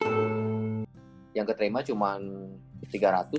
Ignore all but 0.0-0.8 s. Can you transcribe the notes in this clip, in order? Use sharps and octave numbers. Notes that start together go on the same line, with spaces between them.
A2 A4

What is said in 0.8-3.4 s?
yang keterima cuman 300